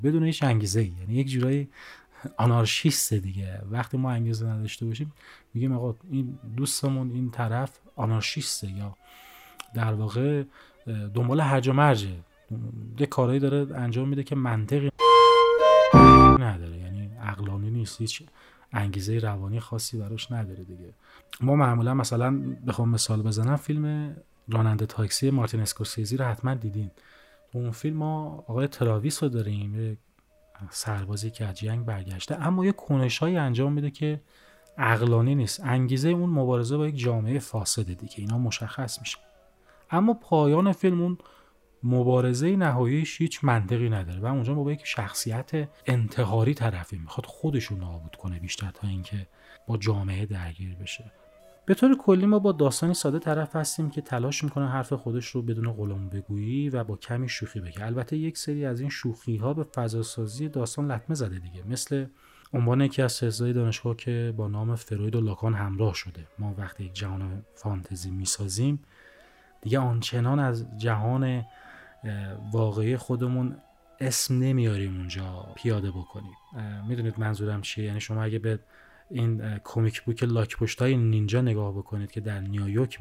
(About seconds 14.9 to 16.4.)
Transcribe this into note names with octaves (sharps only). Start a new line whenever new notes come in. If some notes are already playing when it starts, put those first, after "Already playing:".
A#4 C6
C5 D#5
C2 G5 D6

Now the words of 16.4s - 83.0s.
نداره. یعنی عقلانی نیست هیچ انگیزه روانی خاصی براش نداره دیگه. ما معمولا مثلا بخوام مثال بزنم فیلم راننده تاکسی مارتین اسکورسیزی رو حتما دیدین. اون فیلم ما آقای تراویس رو داریم سربازی که از جنگ برگشته. اما یه کنش انجام میده که عقلانی نیست. انگیزه اون مبارزه با یک جامعه فاسده دیگه. اینا مشخص میشه. اما پایان فیلم اون مبارزه نهاییش هیچ منطقی نداره و اونجا با یک شخصیت انتحاری طرفی می‌خواد خودشون نابود کنه بیشتر تا اینکه با جامعه درگیر بشه. به طور کلی ما با داستانی ساده طرف هستیم که تلاش می‌کنه حرف خودش رو بدون غلام بگویی و با کمی شوخی بگه. البته یک سری از این شوخی ها به فضاسازی داستان لطمه زده دیگه. مثل عنوان یکی از تزهای دانشگاه که با نام فروید و لاکان همراه شده. ما وقتی یک جهان فانتزی می‌سازیم دیگه آنچنان از جهان واقعی خودمون اسم نمیاریم اونجا پیاده بکنیم. می‌دونید منظورم چیه؟ یعنی شما اگه به این کمیک بوک لاک پشت های نینجا نگاه بکنید که در نیویورک